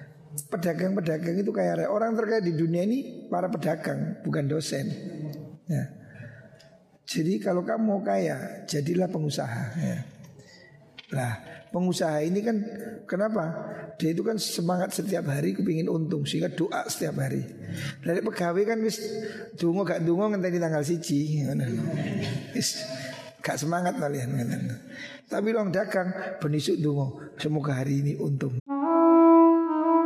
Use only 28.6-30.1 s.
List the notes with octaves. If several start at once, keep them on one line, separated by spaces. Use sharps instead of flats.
C#4
E4
D#4
E4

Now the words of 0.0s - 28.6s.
pedagang-pedagang itu kayak orang terkaya di dunia ini para pedagang bukan dosen ya. jadi kalau kamu mau kaya jadilah pengusaha ya. Lah pengusaha ini kan kenapa? Dia itu kan semangat setiap hari kepingin untung sehingga doa setiap hari. Dari pegawai kan wis dungo gak dungo ngenteni tanggal siji. Wis gak semangat kalian Tapi long dagang benisuk dungo semoga hari ini untung.